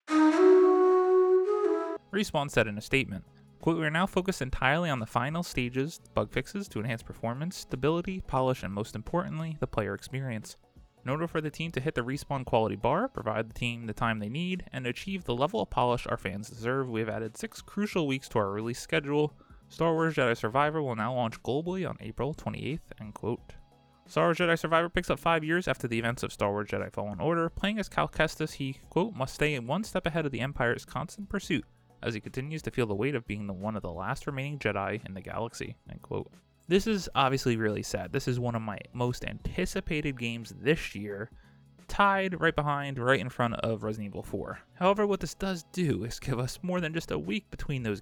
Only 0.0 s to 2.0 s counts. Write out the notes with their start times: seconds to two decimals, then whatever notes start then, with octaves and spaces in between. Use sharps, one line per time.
0.10 D#4
0.31 E4
0.38 F#4
1.45 G#4
1.65 E4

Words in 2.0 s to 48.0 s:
Respawn said in a statement. Quote, we are now focused entirely on the final stages, bug fixes to enhance performance, stability, polish, and most importantly, the player experience. In order for the team to hit the respawn quality bar, provide the team the time they need, and achieve the level of polish our fans deserve, we have added six crucial weeks to our release schedule. Star Wars Jedi Survivor will now launch globally on April 28th. End quote. Star Wars Jedi Survivor picks up five years after the events of Star Wars Jedi Fallen Order. Playing as Cal Kestis, he, quote, must stay one step ahead of the Empire's constant pursuit as he continues to feel the weight of being the one of the last remaining Jedi in the galaxy, end quote. This is obviously really sad. This is one of my most anticipated games this year, tied right behind, right in front of Resident Evil 4. However, what this does do is give us more than just a week between those